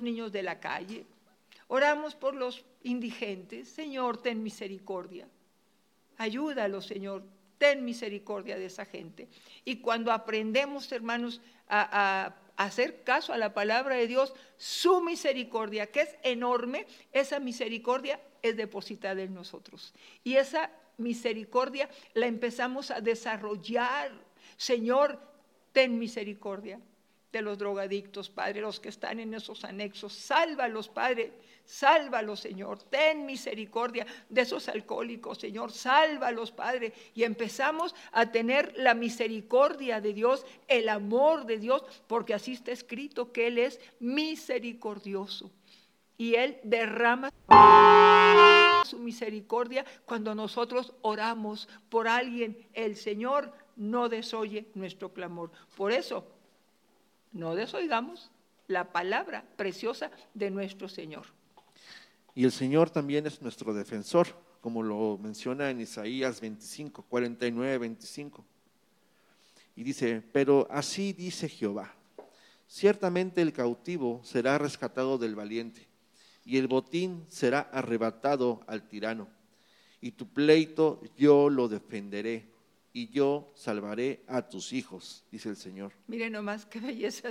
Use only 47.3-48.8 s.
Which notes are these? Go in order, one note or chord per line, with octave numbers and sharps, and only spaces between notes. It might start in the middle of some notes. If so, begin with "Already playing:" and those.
F#3 G#4 A5 C6
F4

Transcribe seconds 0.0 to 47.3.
niños de la calle, oramos por los indigentes, Señor, ten misericordia. Ayúdalos, Señor, ten misericordia de esa gente. Y cuando aprendemos, hermanos, a, a hacer caso a la palabra de Dios, su misericordia, que es enorme, esa misericordia es depositada en nosotros. Y esa misericordia la empezamos a desarrollar. Señor, ten misericordia de los drogadictos, Padre, los que están en esos anexos. Sálvalos, Padre, sálvalos, Señor. Ten misericordia de esos alcohólicos, Señor. Sálvalos, Padre. Y empezamos a tener la misericordia de Dios, el amor de Dios, porque así está escrito que Él es misericordioso. Y Él derrama